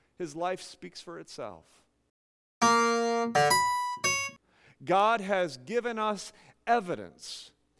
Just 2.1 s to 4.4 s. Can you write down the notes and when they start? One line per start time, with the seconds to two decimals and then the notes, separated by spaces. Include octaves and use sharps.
2.62 A#3
3.35 D3
3.51 B5
4.04 C#5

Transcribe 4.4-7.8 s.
God has given us evidence